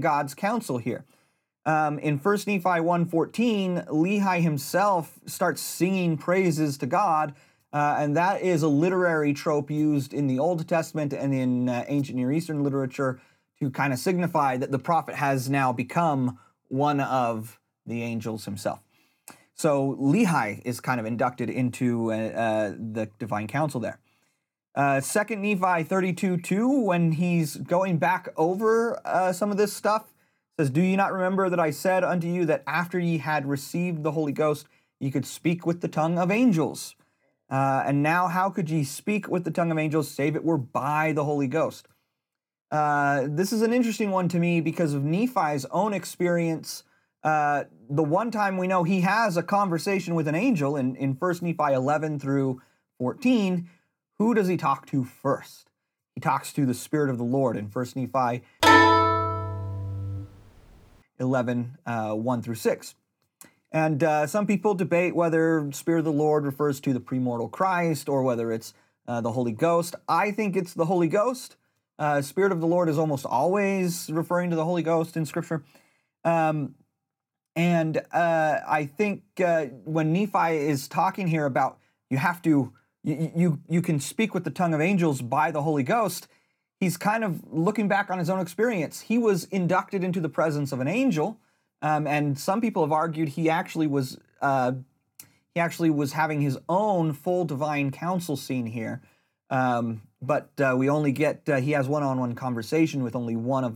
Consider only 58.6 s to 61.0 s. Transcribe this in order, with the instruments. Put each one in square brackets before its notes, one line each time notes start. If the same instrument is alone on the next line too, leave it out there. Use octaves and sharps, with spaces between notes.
[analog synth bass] G2 [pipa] E4 A4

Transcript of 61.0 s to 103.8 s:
11, uh, 1 through 6. And uh, some people debate whether Spirit of the Lord refers to the premortal Christ or whether it's uh, the Holy Ghost. I think it's the Holy Ghost. Uh, Spirit of the Lord is almost always referring to the Holy Ghost in Scripture. Um, and uh, I think uh, when Nephi is talking here about you have to, you, you, you can speak with the tongue of angels by the Holy Ghost, he's kind of looking back on his own experience. He was inducted into the presence of an angel, um, and some people have argued he actually was uh, he actually was having his own full divine council scene here. Um, but uh, we only get uh, he has one-on-one conversation with only one of